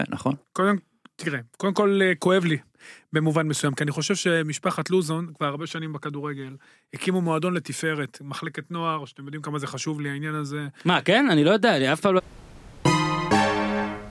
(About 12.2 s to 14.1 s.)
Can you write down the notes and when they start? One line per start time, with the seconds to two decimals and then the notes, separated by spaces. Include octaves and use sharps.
12.85 D#3 F3 B5 C6 D#6
13.31 G#2 C#5 G5 A5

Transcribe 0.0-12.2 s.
נכון. קודם, תראה, קודם כל אה, כואב לי במובן מסוים, כי אני חושב שמשפחת לוזון, כבר הרבה שנים בכדורגל, הקימו מועדון לתפארת, מחלקת נוער, שאתם יודעים כמה זה חשוב לי העניין הזה. מה, כן? אני לא יודע, אני אף פעם לא